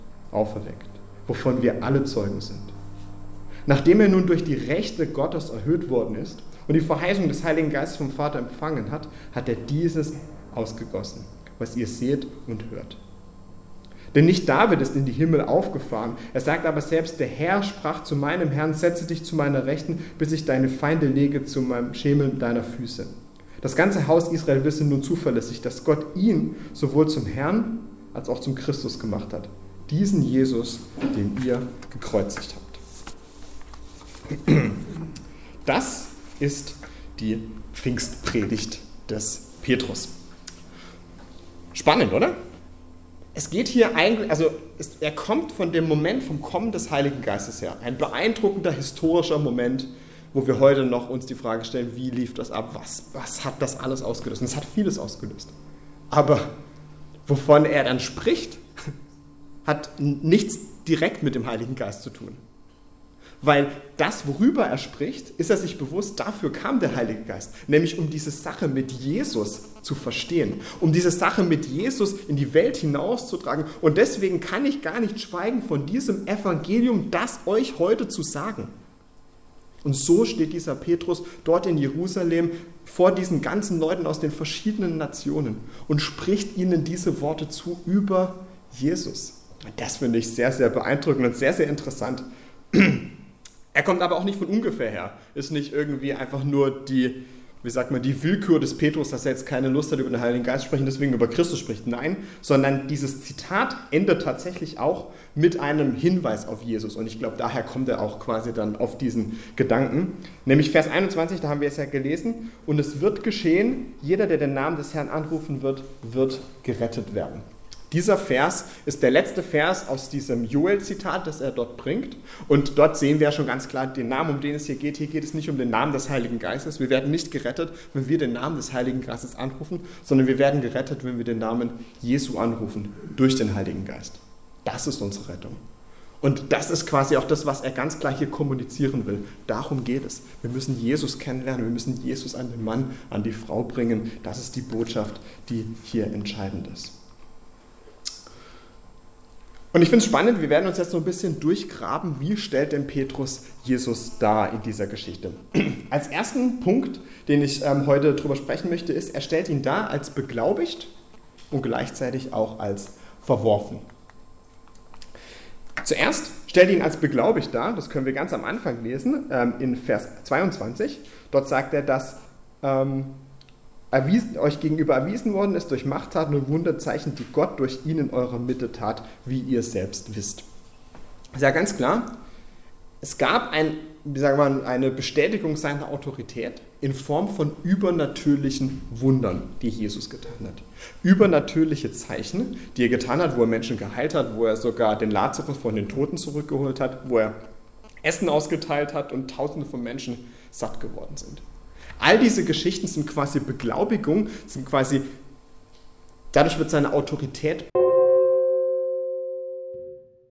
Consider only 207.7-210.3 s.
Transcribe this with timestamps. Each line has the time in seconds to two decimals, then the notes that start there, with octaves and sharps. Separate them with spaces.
207.75 F#4 C5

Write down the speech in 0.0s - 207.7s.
auferweckt, wovon wir alle Zeugen sind. Nachdem er nun durch die Rechte Gottes erhöht worden ist und die Verheißung des Heiligen Geistes vom Vater empfangen hat, hat er dieses ausgegossen was ihr seht und hört. Denn nicht David ist in die Himmel aufgefahren. Er sagt aber selbst, der Herr sprach zu meinem Herrn, setze dich zu meiner Rechten, bis ich deine Feinde lege zu meinem Schemel deiner Füße. Das ganze Haus Israel wisse nun zuverlässig, dass Gott ihn sowohl zum Herrn als auch zum Christus gemacht hat. Diesen Jesus, den ihr gekreuzigt habt. Das ist die Pfingstpredigt des Petrus. Spannend, oder? Es geht hier eigentlich, also es, er kommt von dem Moment vom Kommen des Heiligen Geistes her. Ein beeindruckender historischer Moment, wo wir heute noch uns die Frage stellen, wie lief das ab? Was, was hat das alles ausgelöst? Und es hat vieles ausgelöst. Aber wovon er dann spricht, hat nichts direkt mit dem Heiligen Geist zu tun. Weil das, worüber er spricht, ist er sich bewusst, dafür kam der Heilige Geist. Nämlich um diese Sache mit Jesus zu verstehen. Um diese Sache mit Jesus in die Welt hinauszutragen. Und deswegen kann ich gar nicht schweigen von diesem Evangelium, das euch heute zu sagen. Und so steht dieser Petrus dort in Jerusalem vor diesen ganzen Leuten aus den verschiedenen Nationen und spricht ihnen diese Worte zu über Jesus. Das finde ich sehr, sehr beeindruckend und sehr, sehr interessant. Er kommt aber auch nicht von ungefähr her. Ist nicht irgendwie einfach nur die, wie sagt man, die Willkür des Petrus, dass er jetzt keine Lust hat, über den Heiligen Geist zu sprechen, deswegen über Christus spricht. Nein, sondern dieses Zitat endet tatsächlich auch mit einem Hinweis auf Jesus. Und ich glaube, daher kommt er auch quasi dann auf diesen Gedanken. Nämlich Vers 21, da haben wir es ja gelesen. Und es wird geschehen, jeder, der den Namen des Herrn anrufen wird, wird gerettet werden. Dieser Vers ist der letzte Vers aus diesem Joel-Zitat, das er dort bringt. Und dort sehen wir schon ganz klar den Namen, um den es hier geht. Hier geht es nicht um den Namen des Heiligen Geistes. Wir werden nicht gerettet, wenn wir den Namen des Heiligen Geistes anrufen, sondern wir werden gerettet, wenn wir den Namen Jesu anrufen, durch den Heiligen Geist. Das ist unsere Rettung. Und das ist quasi auch das, was er ganz klar hier kommunizieren will. Darum geht es. Wir müssen Jesus kennenlernen, wir müssen Jesus an den Mann, an die Frau bringen. Das ist die Botschaft, die hier entscheidend ist. Und ich finde es spannend, wir werden uns jetzt so ein bisschen durchgraben, wie stellt denn Petrus Jesus dar in dieser Geschichte. Als ersten Punkt, den ich ähm, heute darüber sprechen möchte, ist, er stellt ihn dar als beglaubigt und gleichzeitig auch als verworfen. Zuerst stellt ihn als beglaubigt dar, das können wir ganz am Anfang lesen, ähm, in Vers 22. Dort sagt er, dass ähm, erwiesen, euch gegenüber erwiesen worden ist durch Machttaten und Wunderzeichen, die Gott durch ihn in eurer Mitte tat, wie ihr selbst wisst. Ist ja ganz klar, es gab ein, wie sagen wir, eine Bestätigung seiner Autorität in Form von übernatürlichen Wundern, die Jesus getan hat. Übernatürliche Zeichen, die er getan hat, wo er Menschen geheilt hat, wo er sogar den Lazarus von den Toten zurückgeholt hat, wo er Essen ausgeteilt hat und Tausende von Menschen satt geworden sind. All diese Geschichten sind quasi Beglaubigung, sind quasi, dadurch wird seine Autorität